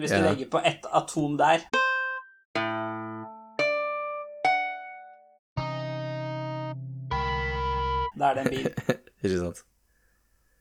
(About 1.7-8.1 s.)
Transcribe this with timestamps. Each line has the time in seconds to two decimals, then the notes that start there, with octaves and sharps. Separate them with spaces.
1.73 C5
2.55 A2
3.59 D5
4.45 F#5
5.57 C3 E3 C#4 D#4
7.11 C2 G#3 A#4 G5 B5